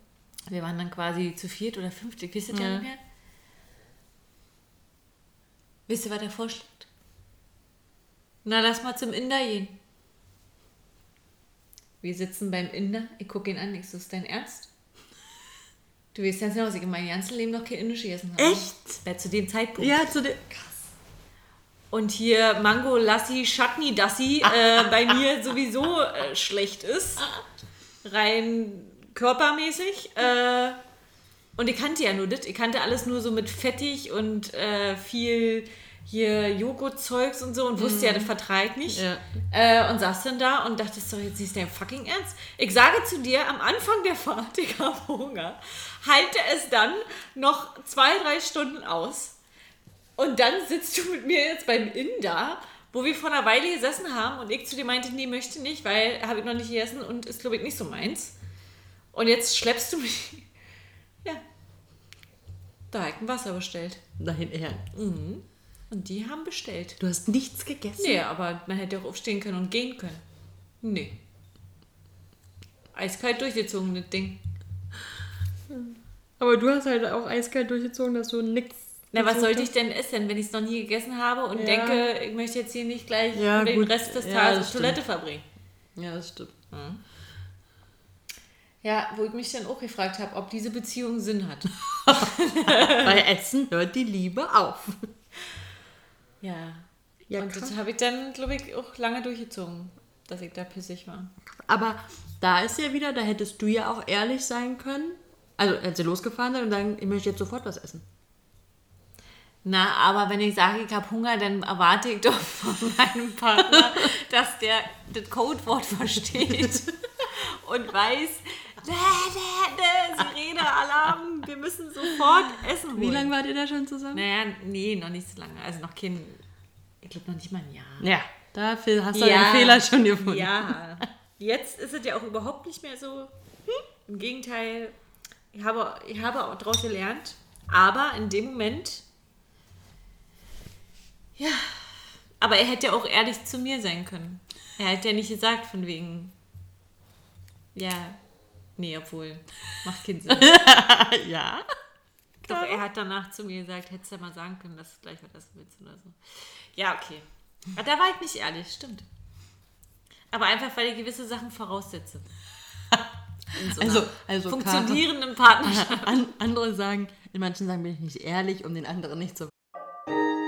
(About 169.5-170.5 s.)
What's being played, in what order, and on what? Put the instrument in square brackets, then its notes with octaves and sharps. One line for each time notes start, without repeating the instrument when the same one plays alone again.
[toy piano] C#5 F5 D6
[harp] D#4 G#4 B6 [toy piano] A#4 C#5 G5 [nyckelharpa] A#5